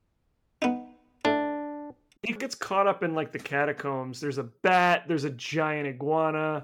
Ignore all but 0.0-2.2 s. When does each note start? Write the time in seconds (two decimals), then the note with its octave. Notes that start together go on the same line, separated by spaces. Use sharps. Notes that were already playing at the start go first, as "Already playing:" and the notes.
0.62 B3 D#4
1.25 A2 D4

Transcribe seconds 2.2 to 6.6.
He gets caught up in like the catacombs. There's a bat, there's a giant iguana.